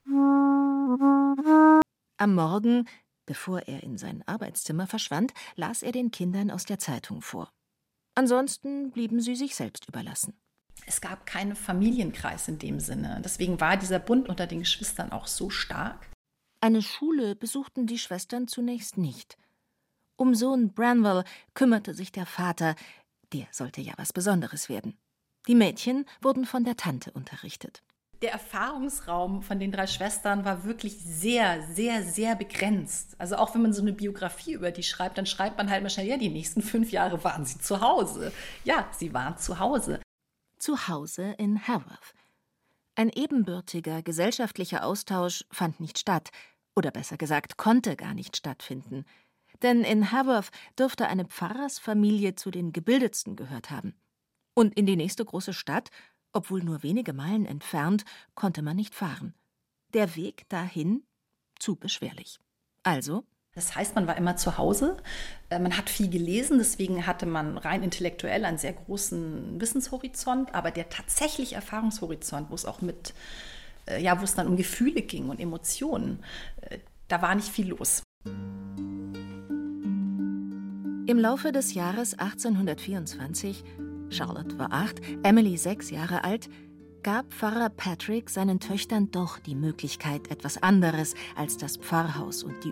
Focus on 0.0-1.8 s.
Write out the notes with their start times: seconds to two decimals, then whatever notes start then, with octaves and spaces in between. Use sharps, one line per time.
0.07 C#4
0.87 B3
0.99 C#4
1.37 C#4
1.44 D#4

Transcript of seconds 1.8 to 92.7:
Am Morgen, bevor er in sein Arbeitszimmer verschwand, las er den Kindern aus der Zeitung vor. Ansonsten blieben sie sich selbst überlassen. Es gab keinen Familienkreis in dem Sinne. Deswegen war dieser Bund unter den Geschwistern auch so stark. Eine Schule besuchten die Schwestern zunächst nicht. Um Sohn Branwell kümmerte sich der Vater, der sollte ja was Besonderes werden. Die Mädchen wurden von der Tante unterrichtet der Erfahrungsraum von den drei Schwestern war wirklich sehr, sehr, sehr begrenzt. Also auch wenn man so eine Biografie über die schreibt, dann schreibt man halt mal schnell, ja, die nächsten fünf Jahre waren sie zu Hause. Ja, sie waren zu Hause. Zu Hause in Haworth. Ein ebenbürtiger gesellschaftlicher Austausch fand nicht statt, oder besser gesagt, konnte gar nicht stattfinden. Denn in Haworth dürfte eine Pfarrersfamilie zu den gebildetsten gehört haben. Und in die nächste große Stadt obwohl nur wenige Meilen entfernt, konnte man nicht fahren. Der Weg dahin zu beschwerlich. Also das heißt, man war immer zu Hause, äh, man hat viel gelesen, deswegen hatte man rein intellektuell einen sehr großen Wissenshorizont, aber der tatsächliche Erfahrungshorizont, wo es auch mit, äh, ja, wo es dann um Gefühle ging und Emotionen, äh, da war nicht viel los. Im Laufe des Jahres 1824 Charlotte war acht, Emily sechs Jahre alt, gab Pfarrer Patrick seinen Töchtern doch die Möglichkeit, etwas anderes als das Pfarrhaus und die